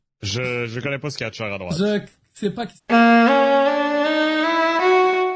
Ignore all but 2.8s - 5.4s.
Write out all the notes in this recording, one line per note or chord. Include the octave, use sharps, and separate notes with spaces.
A#3
C#4
D4
D#4
E4
F#4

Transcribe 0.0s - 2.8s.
je, je connais pas ce catcheur à droite. Je sais pas,